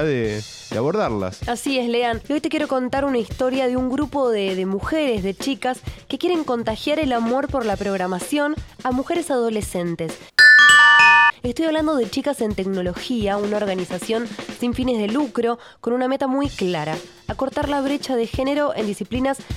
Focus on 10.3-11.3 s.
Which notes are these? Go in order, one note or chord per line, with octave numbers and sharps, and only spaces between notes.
F#6 A6
D6
F#7
A#5
A#5 D#7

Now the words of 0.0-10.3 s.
de, abordarlas. Así es, Lean. Y hoy te quiero contar una historia de un grupo de mujeres, de chicas, que quieren contagiar el amor por la programación a mujeres adolescentes.